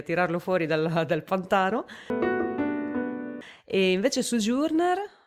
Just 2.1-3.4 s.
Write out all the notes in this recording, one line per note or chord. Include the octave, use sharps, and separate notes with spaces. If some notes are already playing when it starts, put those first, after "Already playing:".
Already playing: A3 B3
F#4
F#4
D4
B3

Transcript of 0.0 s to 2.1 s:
a tirarlo fuori dal, dal pantano.